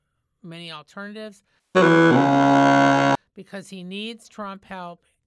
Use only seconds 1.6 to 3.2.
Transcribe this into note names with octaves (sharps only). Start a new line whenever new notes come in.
F#3
E3
B2
C#3